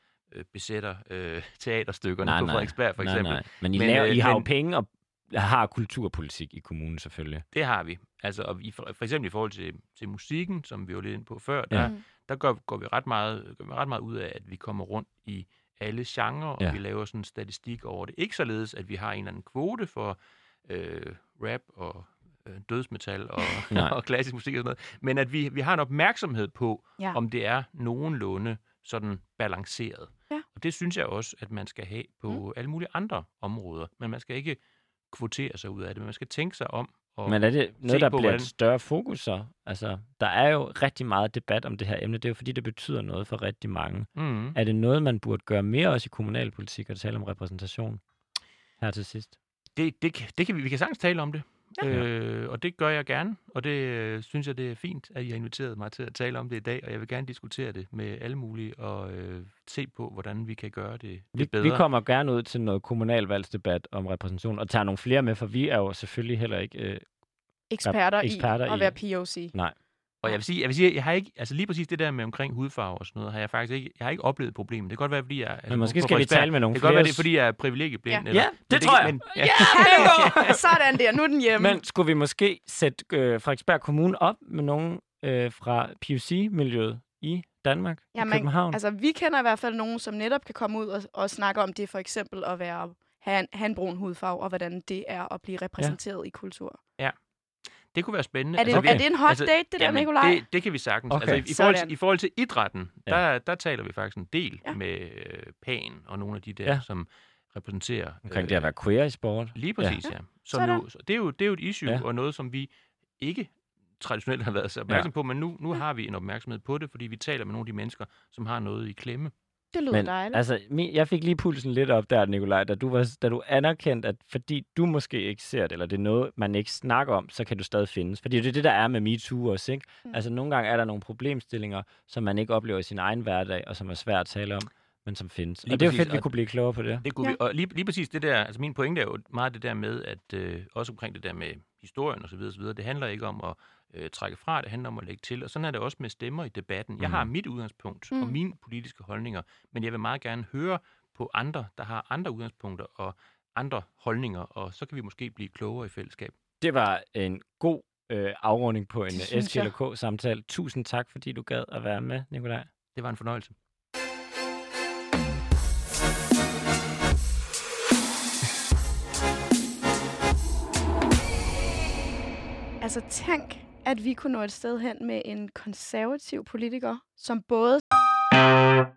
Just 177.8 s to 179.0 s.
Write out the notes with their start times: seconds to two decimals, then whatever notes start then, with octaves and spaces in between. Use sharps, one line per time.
177.91 G5 D#6
178.33 C3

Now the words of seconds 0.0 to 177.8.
øh, besætter øh, teaterstykkerne Nej, på nej. Frederiksberg for Nej, eksempel. nej. Men I, Men, laver, øh, I har jo men- penge og har kulturpolitik i kommunen selvfølgelig. Det har vi. Altså, og i, for, for eksempel i forhold til, til musikken, som vi var lidt inde på før, Ja. der, Mm. der går, går, vi ret meget, gør vi ret meget ud af, at vi kommer rundt i alle genrer, og Ja. vi laver sådan en statistik over det. Ikke således, at vi har en eller anden kvote for øh, rap og øh, dødsmetal og, og klassisk musik og sådan noget, men at vi, vi har en opmærksomhed på, Ja. om det er nogenlunde sådan balanceret. Ja. Og det synes jeg også, at man skal have på mm. alle mulige andre områder. Men man skal ikke kvotere sig ud af det, men man skal tænke sig om. Og Men er det noget, der på, bliver hvordan- et større fokus så? Altså, der er jo rigtig meget debat om det her emne. Det er jo fordi, det betyder noget for rigtig mange. Mm. Er det noget, man burde gøre mere også i kommunalpolitik og tale om repræsentation? Her til sidst. Det, det, kan- det kan vi, vi kan sagtens tale om det. Ja. Øh, og det gør jeg gerne, og det øh, synes jeg, det er fint, at I har inviteret mig til at tale om det i dag, og jeg vil gerne diskutere det med alle mulige, og øh, se på, hvordan vi kan gøre det, Vi, bedre. vi kommer gerne ud til noget kommunalvalgsdebat om repræsentation, og tager nogle flere med, for vi er jo selvfølgelig heller ikke... Øh, Eksperter, eksperter i i- at være POC. nej. Og jeg vil sige, jeg vil sige, jeg har ikke, altså lige præcis det der med omkring hudfarve og sådan noget, har jeg faktisk ikke, jeg har ikke oplevet problemet. Det kan godt være, fordi jeg... Altså, Men måske skal vi tale med nogle Det kan godt være, det er, fordi jeg er privilegieblind. Ja. eller- Ja, men det tror jeg. Men, ja. Hallo! Sådan der, nu er den hjemme. Men skulle vi måske sætte øh, Frederiksberg Kommune op med nogen øh, fra PUC-miljøet i Danmark, i Jamen, København? Altså, vi kender i hvert fald nogen, som netop kan komme ud og, og snakke om det, for eksempel at være, have, en, have en brun hudfarve, og hvordan det er at blive repræsenteret ja. i kultur. Det kunne være spændende. Er det, Okay. okay. er det en hot Altså, date, det der, Jamen, Nikolaj? Det, det kan vi sagtens. Okay. Altså, i, i, forhold til, I forhold til idrætten, Ja. der, der taler vi faktisk en del Ja. med øh, PAN og nogle af de der, Ja. som repræsenterer... Omkring det at være queer i sport. Lige præcis, ja. ja. Som Sådan. jo, så det, er jo, det er jo et issue, ja. og noget, som vi ikke traditionelt har været så opmærksom ja. på, men nu, nu har vi en opmærksomhed på det, fordi vi taler med nogle af de mennesker, som har noget i klemme. Det lyder Men dejligt. altså, jeg fik lige pulsen lidt op der, Nikolaj, da du, var, da du anerkendte, at fordi du måske ikke ser det, eller det er noget, man ikke snakker om, så kan du stadig findes. Fordi det er det, der er med MeToo også, ikke? Mm. Altså, nogle gange er der nogle problemstillinger, som man ikke oplever i sin egen hverdag, og som er svært at tale om, men som findes. Lige og det er præcis, fedt, at vi kunne blive klogere på det. Det kunne Ja. vi, og lige, lige præcis det der, altså min pointe er jo meget det der med, at øh, også omkring det der med historien og så videre, så videre, det handler ikke om at øh, trække fra, det handler om at lægge til, og sådan er det også med stemmer i debatten. Jeg Mhm. har mit udgangspunkt Mm. og mine politiske holdninger, men jeg vil meget gerne høre på andre, der har andre udgangspunkter og andre holdninger, og så kan vi måske blive klogere i fællesskab. Det var en god øh, afrunding på en. SGLK-samtale. Tusind tak, fordi du gad at være med, Nikolaj. Det var en fornøjelse. Altså tænk, at vi kunne nå et sted hen med en konservativ politiker, som både